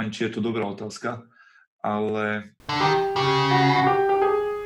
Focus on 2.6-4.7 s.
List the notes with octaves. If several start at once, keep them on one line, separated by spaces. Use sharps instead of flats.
D3
D#3 G4
C#3 G4
F#4
F#4
G4
G4
G#4